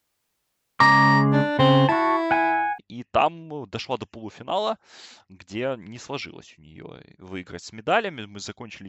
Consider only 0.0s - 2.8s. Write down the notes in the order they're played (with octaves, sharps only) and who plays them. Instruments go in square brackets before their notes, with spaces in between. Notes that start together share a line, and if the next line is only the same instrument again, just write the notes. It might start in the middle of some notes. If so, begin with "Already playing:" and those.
[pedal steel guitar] C#3 G#3 D6 [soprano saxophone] A#5
[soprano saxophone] D4
[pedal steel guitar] C#3 [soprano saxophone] C4
[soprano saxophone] E4 [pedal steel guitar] F#4 A5
[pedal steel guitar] F#5 G#5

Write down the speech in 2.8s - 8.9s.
и там дошла до полуфинала, где не сложилось у нее выиграть с медалями. Мы закончили